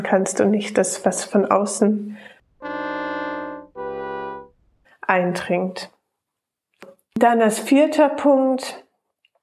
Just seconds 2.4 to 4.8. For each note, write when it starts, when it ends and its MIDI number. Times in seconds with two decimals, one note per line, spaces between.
2.62 3.65 42
2.62 3.65 62
2.62 3.65 63
2.62 3.65 72
3.76 4.44 37
3.76 4.44 67
3.76 4.44 71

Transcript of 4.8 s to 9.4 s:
eindringt. Dann als vierter Punkt